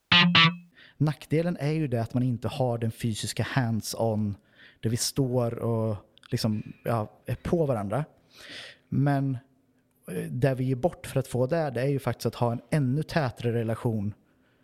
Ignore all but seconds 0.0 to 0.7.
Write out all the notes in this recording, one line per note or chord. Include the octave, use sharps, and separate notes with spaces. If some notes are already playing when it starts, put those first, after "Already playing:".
F3
E3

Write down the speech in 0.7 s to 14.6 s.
nackdelen är ju det att man inte har den fysiska hands-on där vi står och liksom, ja, är på varandra. Men Eh, det vi ger bort för att få det, det är ju faktiskt att ha en ännu tätare relation